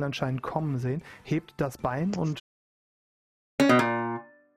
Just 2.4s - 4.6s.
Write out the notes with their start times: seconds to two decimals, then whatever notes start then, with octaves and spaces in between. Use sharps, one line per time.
3.60 C#4
3.69 B2
3.79 A#2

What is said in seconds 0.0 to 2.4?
anscheinend kommen sehen, hebt das Bein und